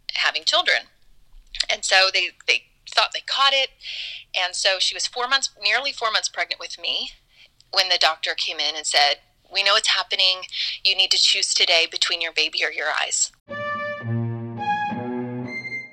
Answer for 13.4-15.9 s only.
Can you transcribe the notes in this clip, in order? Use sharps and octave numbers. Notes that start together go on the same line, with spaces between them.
D5
A#2
G#5
B2
C7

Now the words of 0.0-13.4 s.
having children. And so they, they thought they caught it. And so she was four months, nearly four months pregnant with me when the doctor came in and said, We know it's happening. You need to choose today between your baby or your eyes.